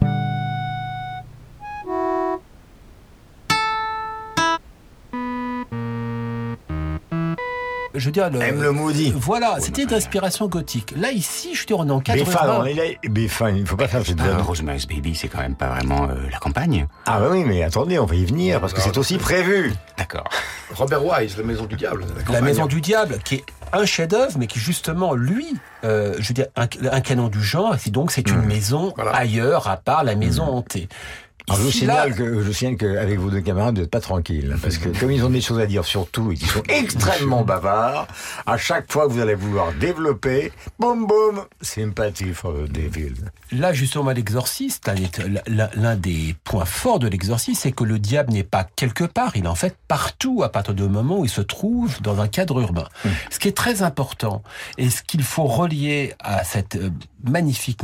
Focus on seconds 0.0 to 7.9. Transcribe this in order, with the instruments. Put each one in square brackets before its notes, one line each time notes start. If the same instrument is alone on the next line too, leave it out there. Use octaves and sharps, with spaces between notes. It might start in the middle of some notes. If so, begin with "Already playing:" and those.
[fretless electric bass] A#2 D3 G3 [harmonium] F#5
[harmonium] G#5
E4 F#4
[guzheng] A4
E4
[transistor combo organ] B3
A#2
D#2
E3
B4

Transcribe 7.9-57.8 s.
Je veux dire, le, Aime le maudit. Voilà, c'était d'inspiration gothique. Là ici, je dire, on est en cadre Béfin, là- Béfin, il ne faut pas faire cette Ah. Rosemary's Baby, c'est quand même pas vraiment euh, la campagne. Ah bah oui, mais attendez, on va y venir, parce que c'est aussi prévu. D'accord. Robert Wise, La Maison du Diable. La. Maison du Diable, qui est un chef-d'œuvre, mais qui justement, lui, euh, je veux dire, un, un canon du genre, et donc c'est une maison Voilà. ailleurs, à part la maison hantée. Alors, je vous Ici, là, signale que, je vous signale qu'avec vos deux camarades, vous n'êtes pas tranquille. Parce que comme ils ont des choses à dire sur tout et qu'ils sont extrêmement bavards, à chaque fois que vous allez vouloir développer, boum boum, sympathie for the devil. Là, justement, l'exorciste, l'un des- points forts de l'exorciste, c'est que le diable n'est pas quelque part, il est en fait partout à partir du moment où il se trouve dans un cadre urbain. Ce qui est très important, et ce qu'il faut relier à cette euh, magnifique